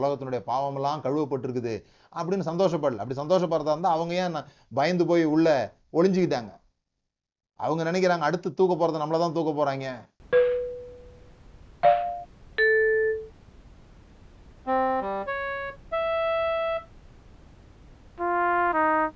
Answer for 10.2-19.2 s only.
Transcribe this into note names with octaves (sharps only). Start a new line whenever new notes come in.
B4
D5 F5
A4
C4
G3
C#5
E5
F4
D#4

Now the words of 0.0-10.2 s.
உலகத்தினுடைய பாவமெல்லாம் கழுவப்பட்டிருக்குது. அப்படின்னு சந்தோஷப்படல. அப்படி சந்தோஷப்படுறதா இருந்தால் அவங்க ஏன் பயந்து போய் உள்ள ஒளிஞ்சுக்கிட்டாங்க? அவங்க நினைக்கிறாங்க அடுத்து தூக்க போகிறது நம்மள தான் தூக்க போகிறாங்க